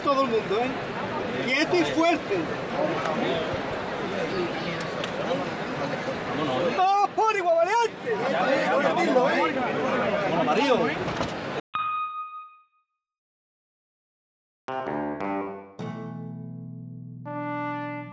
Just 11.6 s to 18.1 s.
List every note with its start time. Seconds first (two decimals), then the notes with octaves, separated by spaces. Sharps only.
11.75 D#6
14.68 C3
14.87 D2
15.20 G2
15.79 B1 E3 A3
17.26 D4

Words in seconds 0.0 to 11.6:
todo el mundo, ¿eh? Quieto y fuerte. ¡Todos por igual valiente! Mario.